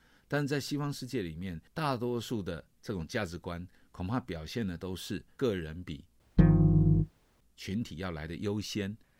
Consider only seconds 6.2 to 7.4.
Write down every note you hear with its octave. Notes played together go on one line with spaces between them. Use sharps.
G1 D#3 F3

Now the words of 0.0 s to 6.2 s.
但是在西方世界里面，大多数的这种价值观恐怕表现的都是个人比